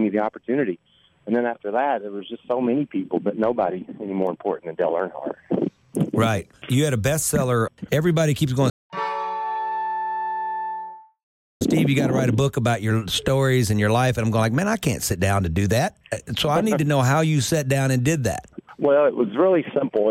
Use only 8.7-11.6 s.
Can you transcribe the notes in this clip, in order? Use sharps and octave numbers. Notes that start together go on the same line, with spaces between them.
F#3 A4 A5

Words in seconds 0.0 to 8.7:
me the opportunity. And then after that, there was just so many people, but nobody any more important than Dale Earnhardt. Right. You had a bestseller. Everybody keeps going,